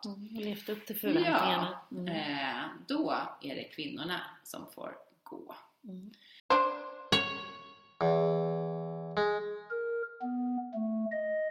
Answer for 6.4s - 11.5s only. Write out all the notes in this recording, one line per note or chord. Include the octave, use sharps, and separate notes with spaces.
D4 C5
C#5
E2
G#3
A#4
B3
A3
D#5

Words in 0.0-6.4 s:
Mm, och levt upp till förväntningarna. Ja, mm. eh, då är det kvinnorna som får gå. Mm.